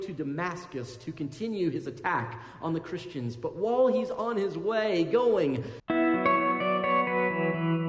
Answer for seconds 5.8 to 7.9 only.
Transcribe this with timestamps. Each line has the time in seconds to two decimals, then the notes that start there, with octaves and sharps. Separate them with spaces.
5.90 B3 E4
6.14 F#3
6.26 C#5
6.37 B3
6.60 F#3 D5
6.84 B3 C#5
7.07 F#3 B4
7.30 E3
7.54 E3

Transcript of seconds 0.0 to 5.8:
to Damascus to continue his attack on the Christians. But while he's on his way going